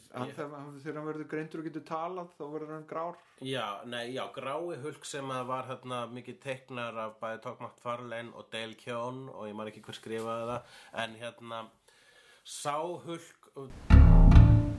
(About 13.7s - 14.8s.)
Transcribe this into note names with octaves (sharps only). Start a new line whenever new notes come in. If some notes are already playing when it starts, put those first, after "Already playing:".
D1 E3
A2 D4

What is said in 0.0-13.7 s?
Ég, þegar, hann- verður greindur og getur talað þá verður hann grár. Já, nei, já, grái hulk sem að var hérna mikið teiknar af bæði Tók McFarlane og Dale Keown og ég man ekki hver skrifaði það en hérna sá hulk